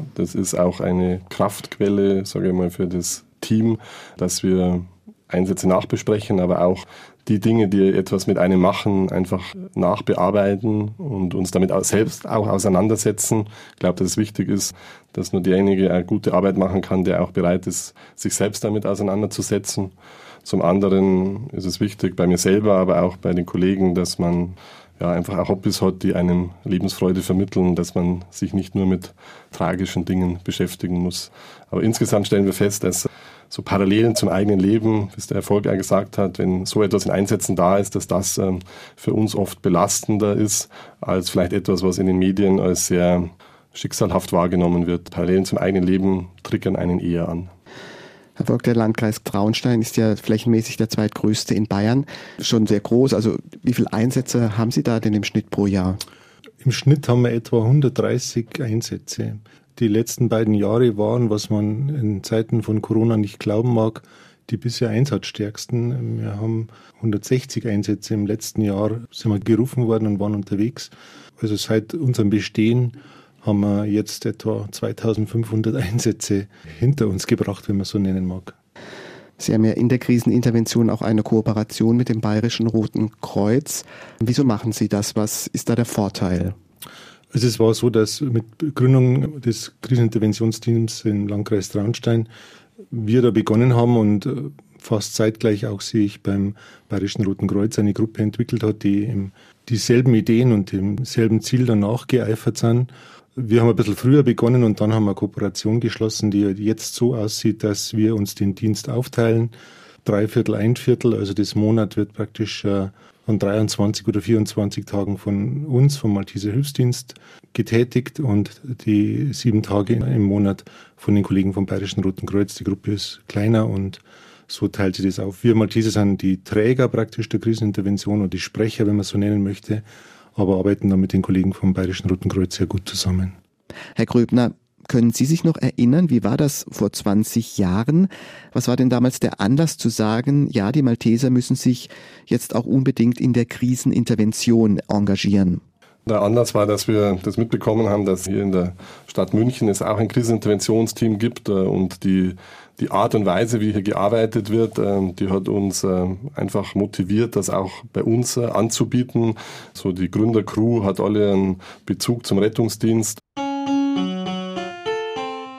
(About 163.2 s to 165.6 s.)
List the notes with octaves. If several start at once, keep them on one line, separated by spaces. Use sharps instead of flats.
C#4
C#4
F#3
F#3
F4
A4
C4